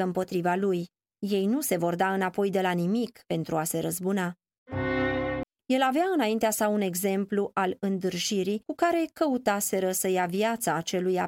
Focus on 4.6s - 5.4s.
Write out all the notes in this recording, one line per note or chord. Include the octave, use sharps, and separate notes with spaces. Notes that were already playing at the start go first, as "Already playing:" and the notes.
C2 G2 C4 F#4